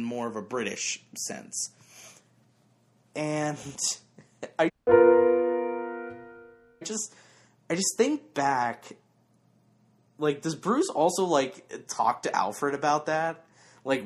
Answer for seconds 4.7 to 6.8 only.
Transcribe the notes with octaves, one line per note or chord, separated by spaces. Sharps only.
B3 F4 A#4